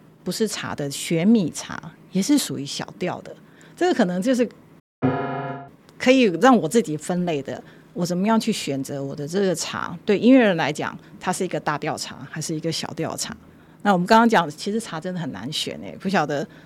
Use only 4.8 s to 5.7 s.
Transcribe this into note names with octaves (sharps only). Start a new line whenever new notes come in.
D#2 C#3 B3 C4